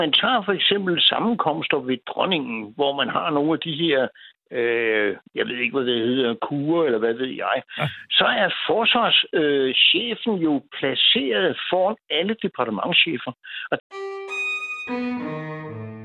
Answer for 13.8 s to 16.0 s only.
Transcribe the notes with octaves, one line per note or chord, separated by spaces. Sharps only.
G4
D#6
B3
D#3
A2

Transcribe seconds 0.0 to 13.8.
man tager for eksempel sammenkomster ved dronningen, hvor man har nogle af de her øh, jeg ved ikke, hvad det hedder, kurer, eller hvad ved jeg, ja. så er forsvarschefen øh, jo placeret foran alle departementchefer. Og